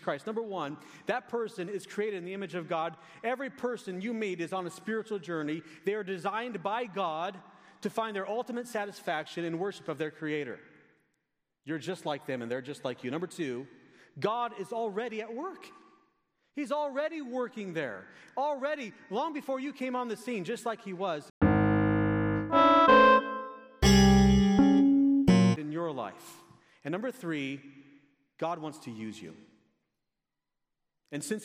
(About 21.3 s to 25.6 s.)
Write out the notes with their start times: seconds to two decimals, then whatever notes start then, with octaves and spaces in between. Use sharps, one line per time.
21.42 G#1
22.52 C#4 D4 E4
22.88 A3 C#4 B4 C5
23.83 C2 G3 G#4
24.59 C#4
25.28 A#2 F#3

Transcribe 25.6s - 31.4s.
in your life. And number three, God wants to use you. And since